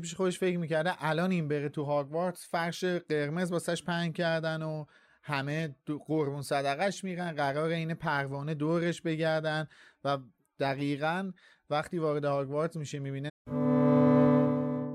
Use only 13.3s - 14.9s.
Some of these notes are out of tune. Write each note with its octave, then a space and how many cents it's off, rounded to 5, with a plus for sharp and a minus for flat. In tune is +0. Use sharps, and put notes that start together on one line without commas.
D3 -5 B3 +30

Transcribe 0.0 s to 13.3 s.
پیش خودش فکر می‌کرده الان این بره تو هاگوارتس فرش قرمز واسش پهن کردن و همه قربون صدقش میرن قرار این پروانه دورش بگردن و دقیقا وقتی وارد هاگوارتس میشه می‌بینه